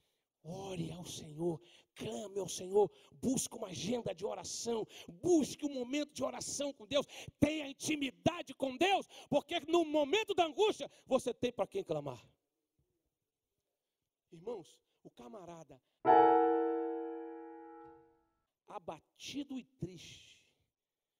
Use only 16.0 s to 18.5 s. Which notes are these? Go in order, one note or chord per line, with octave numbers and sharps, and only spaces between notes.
E4 A4 A#4 F#5 G#5 A5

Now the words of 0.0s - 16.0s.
Ore ao Senhor, clame ao Senhor, busque uma agenda de oração, busque um momento de oração com Deus, tenha intimidade com Deus, porque no momento da angústia você tem para quem clamar. Irmãos, o camarada